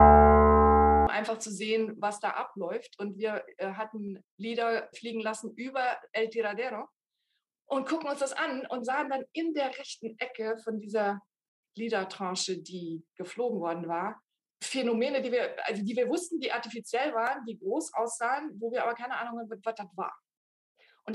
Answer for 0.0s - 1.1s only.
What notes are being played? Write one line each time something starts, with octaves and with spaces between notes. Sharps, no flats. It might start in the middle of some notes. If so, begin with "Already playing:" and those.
Already playing: D2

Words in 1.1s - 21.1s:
einfach zu sehen, was da abläuft. Und wir äh, hatten Lieder fliegen lassen über El Tiradero und gucken uns das an und sahen dann in der rechten Ecke von dieser LIDAR-Tranche, die geflogen worden war, Phänomene, die wir, also die wir wussten, die artifiziell waren, die groß aussahen, wo wir aber keine Ahnung hatten, was das war. Und